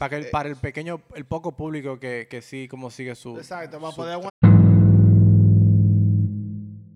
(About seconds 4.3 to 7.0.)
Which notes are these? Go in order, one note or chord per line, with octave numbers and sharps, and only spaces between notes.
G#2 E3 F#3